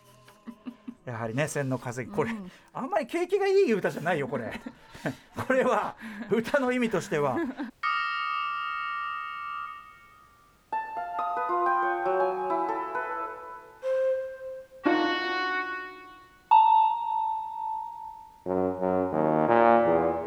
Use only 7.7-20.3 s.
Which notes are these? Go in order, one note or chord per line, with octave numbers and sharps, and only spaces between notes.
D6 D#6 F6 A#6 C#7
A5
F5
D#6
B4
F4
G5
C#5
F#3
G#5
E4
A4
B4
C5
D4 D#4 F4 F#4
A5 A#5
F#2
F#2
D#2
A#2
E2